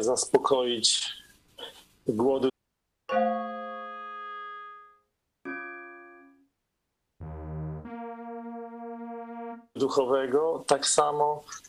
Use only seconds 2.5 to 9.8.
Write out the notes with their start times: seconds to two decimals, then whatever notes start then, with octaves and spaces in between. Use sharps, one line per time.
3.09 A3 G#4 C5 D#5 F5 G#5 C#6
5.45 C#4 F4 D6 G#6 D7
7.20 D#2
7.85 A#3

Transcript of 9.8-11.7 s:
duchowego. Tak samo